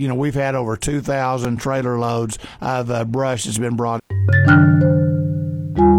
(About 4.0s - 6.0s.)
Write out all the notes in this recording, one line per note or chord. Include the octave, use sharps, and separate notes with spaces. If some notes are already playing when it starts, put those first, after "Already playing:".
G2
C#3 A6
D#3 F#3 D4 G5 F6 F#6
C5
D#2 G3 F4 G#5